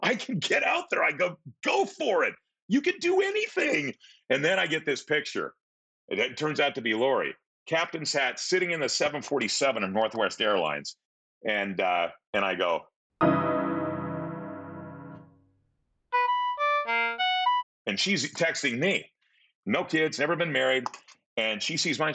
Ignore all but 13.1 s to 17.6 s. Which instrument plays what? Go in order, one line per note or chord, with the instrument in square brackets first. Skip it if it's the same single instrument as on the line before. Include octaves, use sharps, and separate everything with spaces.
[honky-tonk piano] G2 C#3 E3 D#4 E4 D#6
[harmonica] B4
B5
D5
A#3
F#5
B5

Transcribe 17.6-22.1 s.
and she's texting me, no kids, never been married. And she sees mine.